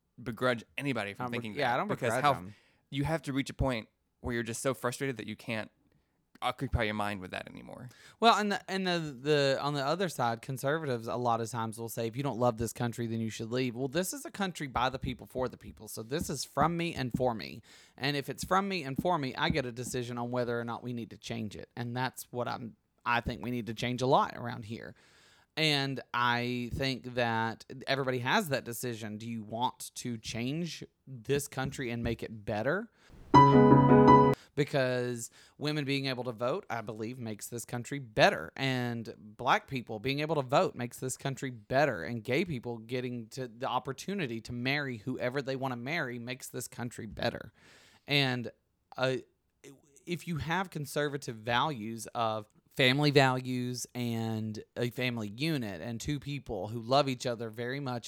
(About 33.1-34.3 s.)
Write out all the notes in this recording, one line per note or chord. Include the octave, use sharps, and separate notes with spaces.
C#3 B5
G#3 B3
C#3
G#3 B3
C#3 B5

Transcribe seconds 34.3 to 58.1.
Because women being able to vote, I believe, makes this country better. And black people being able to vote makes this country better. And gay people getting to the opportunity to marry whoever they want to marry makes this country better. And uh, if you have conservative values of family values and a family unit and two people who love each other very much